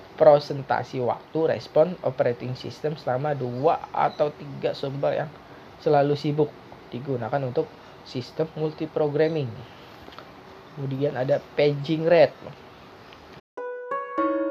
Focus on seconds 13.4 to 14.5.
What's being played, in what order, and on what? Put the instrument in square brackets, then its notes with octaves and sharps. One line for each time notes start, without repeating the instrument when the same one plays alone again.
[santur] B4 B5
C#5
[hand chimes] D#4 E4 C#5 [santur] C#6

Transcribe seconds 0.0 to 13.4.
prosentasi waktu respon operating system selama dua atau tiga sumber yang selalu sibuk digunakan untuk sistem multiprogramming kemudian ada paging rate